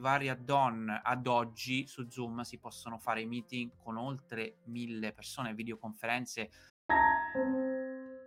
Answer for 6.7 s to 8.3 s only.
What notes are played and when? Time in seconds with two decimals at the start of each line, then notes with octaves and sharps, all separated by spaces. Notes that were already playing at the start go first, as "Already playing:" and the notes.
6.89 A5 A#5 G#6 A#6
7.35 C4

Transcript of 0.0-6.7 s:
vari add-on ad oggi su Zoom si possono fare meeting con oltre mille persone, videoconferenze